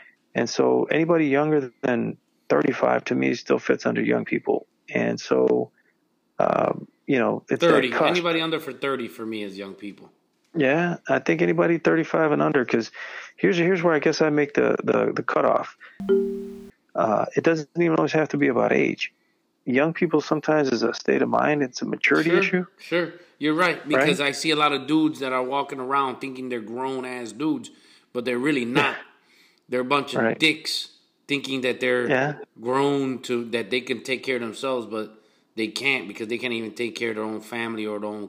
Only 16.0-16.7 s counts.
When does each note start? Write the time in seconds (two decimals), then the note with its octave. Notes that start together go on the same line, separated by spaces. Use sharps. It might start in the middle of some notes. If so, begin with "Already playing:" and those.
Already playing: G3
16.09 A#3 G4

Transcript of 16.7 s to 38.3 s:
Uh, it doesn't even always have to be about age. Young people sometimes is a state of mind. It's a maturity Sure, issue. Sure, you're right because Right? I see a lot of dudes that are walking around thinking they're grown ass dudes, but they're really not. They're a bunch of Right. dicks thinking that they're Yeah. grown to that they can take care of themselves, but they can't because they can't even take care of their own family or their own